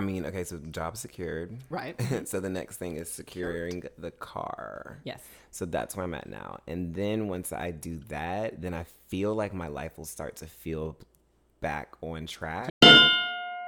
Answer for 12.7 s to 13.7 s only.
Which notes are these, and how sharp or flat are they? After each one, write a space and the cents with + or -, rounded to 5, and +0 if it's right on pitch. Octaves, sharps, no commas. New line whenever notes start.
F5 +35 C6 -25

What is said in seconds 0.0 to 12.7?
I mean, okay, so job secured. right so the next thing is securing the car. yes So that's where I'm at now. And then once I do that, then I feel like my life will start to feel back on track.